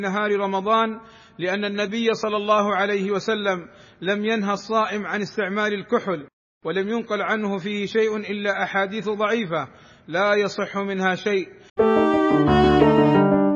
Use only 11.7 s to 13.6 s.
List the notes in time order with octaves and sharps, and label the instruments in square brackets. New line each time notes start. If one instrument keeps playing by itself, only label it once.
[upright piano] A3 [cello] G4
[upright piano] D#4
D#4
D3
[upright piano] D2 [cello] F#4
[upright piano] D3
[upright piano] A3 [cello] D#4
[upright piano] D3
G3
D4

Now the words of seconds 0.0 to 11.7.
نهار رمضان لأن النبي صلى الله عليه وسلم لم ينهى الصائم عن استعمال الكحل ولم ينقل عنه فيه شيء إلا أحاديث ضعيفة لا يصح منها شيء.